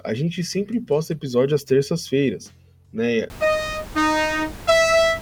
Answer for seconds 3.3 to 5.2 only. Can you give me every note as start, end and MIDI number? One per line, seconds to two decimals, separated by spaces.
3.41 3.77 75
3.95 4.43 63
4.67 5.13 76